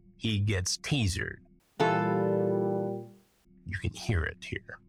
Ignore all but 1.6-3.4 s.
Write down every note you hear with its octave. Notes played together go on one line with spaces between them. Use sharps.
A#2 E3 G3 F4 A4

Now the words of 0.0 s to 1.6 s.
he gets tasered.